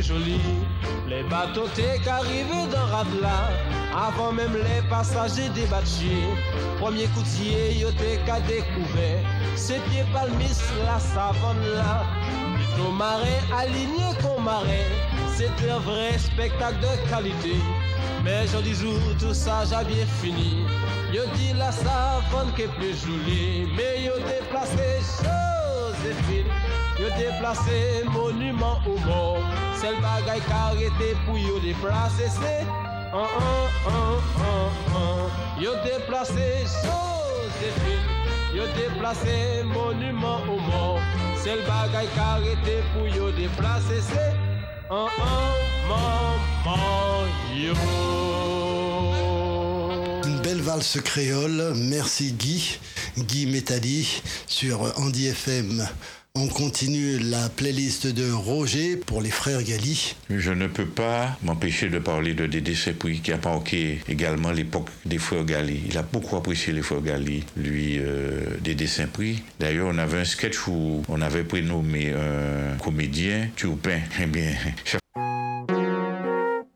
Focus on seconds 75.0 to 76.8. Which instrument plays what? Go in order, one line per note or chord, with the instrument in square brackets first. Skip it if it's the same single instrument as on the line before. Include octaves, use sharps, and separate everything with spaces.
[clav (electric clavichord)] B2 [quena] G#5
[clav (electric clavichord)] F3 C#4 [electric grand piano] F#3 [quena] A#4
[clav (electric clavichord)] C4 [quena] A#4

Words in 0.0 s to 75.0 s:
joli. Les bateaux t'es qu'arrivés dans Radla Avant même les passagers débatchés Premier coutier yo t'es qu'à découvert Ces pieds palmis la savane là. Nos marins alignés comme marin C'était un vrai spectacle de qualité. Mais jodi jour tout ça j'ai bien fini Yo dit la savane qui est plus jolie Mais yo déplacé Joséphine Yo déplacé monument aux morts C'est le bagay carrété pour yo déplacer C'est un, un, un, un. Yo déplacé Joséphine Yo déplacé monument aux morts C'est le bagay carrété pour yo déplacer C'est un, un, yo belle valse créole. Merci Guy, Guy Métalli sur Andy FM. On continue la playlist de Roger pour les frères Gali. Je ne peux pas m'empêcher de parler de Dédé Sepouy qui a marqué également l'époque des frères Gali. Il a beaucoup apprécié les frères Gali, lui, euh, Dédé Saint-Prix. D'ailleurs, on avait un sketch où on avait prénommé un comédien, Turpin. Eh bien, chaque